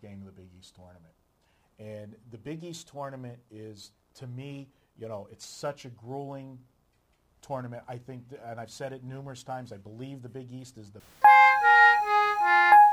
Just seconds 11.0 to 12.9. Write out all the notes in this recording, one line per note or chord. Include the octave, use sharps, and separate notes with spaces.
C5 G#5
A#4
G#4
F4
G#5